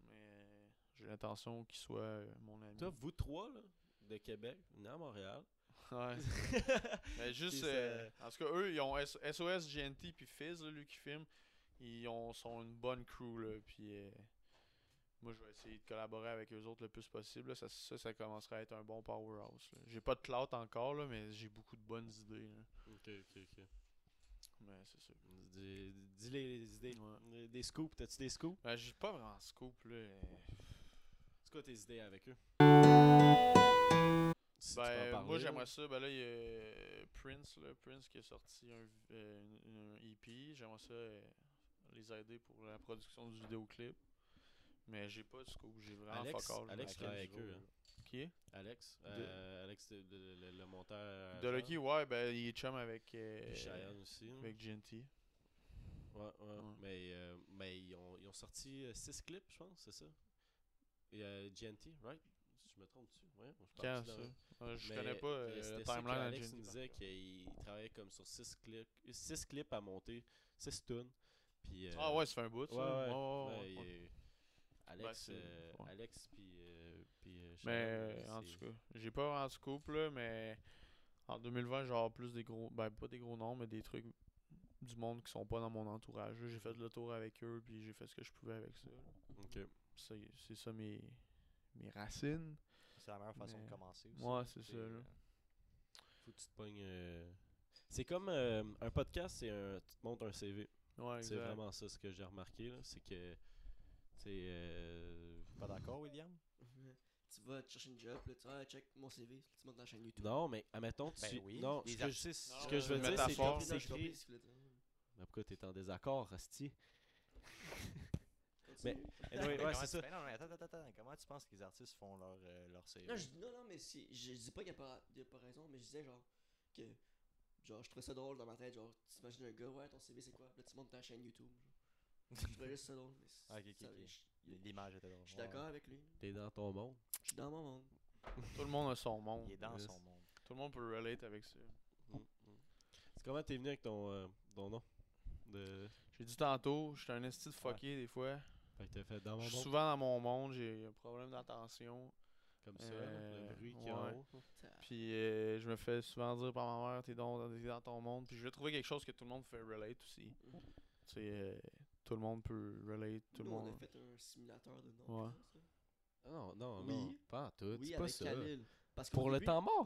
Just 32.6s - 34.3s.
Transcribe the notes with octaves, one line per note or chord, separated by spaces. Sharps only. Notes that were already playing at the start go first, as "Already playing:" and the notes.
Already playing: D3 F#4
B3
B4
B4
E3